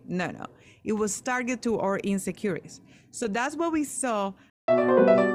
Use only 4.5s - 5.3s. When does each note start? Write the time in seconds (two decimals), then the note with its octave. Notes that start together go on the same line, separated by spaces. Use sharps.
4.68 B2 E5
4.78 D5
4.83 B2
4.88 C5
4.97 G3 B4
5.08 E5
5.13 B2 D5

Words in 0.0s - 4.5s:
No, no. It was targeted to our insecurities. So that's what we saw